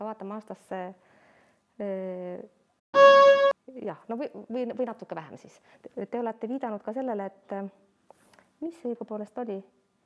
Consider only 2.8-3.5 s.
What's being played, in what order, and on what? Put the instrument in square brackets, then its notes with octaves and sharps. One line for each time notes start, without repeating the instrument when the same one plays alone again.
[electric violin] C#5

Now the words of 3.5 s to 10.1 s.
jah, no või, või, või natuke vähem siis. Te olete viidanud ka sellele, et äh, mis õigupoolest oli